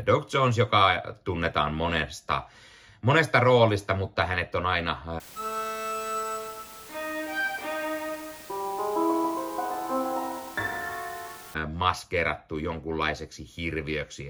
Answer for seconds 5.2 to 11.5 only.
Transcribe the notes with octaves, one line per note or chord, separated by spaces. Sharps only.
A3 E6
D#4
G5
D#4
G3
G#3
E4
C#6
B5
C5
F#5
A5
C4
G#5
A#5
F4 F#4 A4 A6